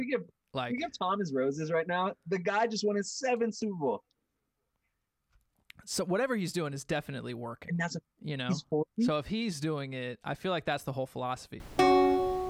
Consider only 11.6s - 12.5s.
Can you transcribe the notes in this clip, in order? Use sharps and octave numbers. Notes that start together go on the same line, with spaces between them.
C#4 F#4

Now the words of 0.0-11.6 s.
We give Like we give Tom his roses right now. The guy just won his seventh Super Bowl. So whatever he's doing is definitely working. And that's a, You know. So if he's doing it, I feel like that's the whole philosophy.